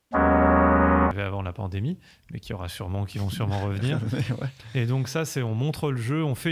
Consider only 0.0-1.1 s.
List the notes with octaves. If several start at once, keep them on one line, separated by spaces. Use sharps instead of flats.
D#2 F#3 G#3 B3 C#4